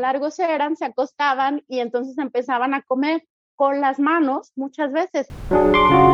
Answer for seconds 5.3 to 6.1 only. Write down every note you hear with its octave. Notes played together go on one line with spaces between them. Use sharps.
F#3 D4 G#4
C6 D6
C#3 F4 F#4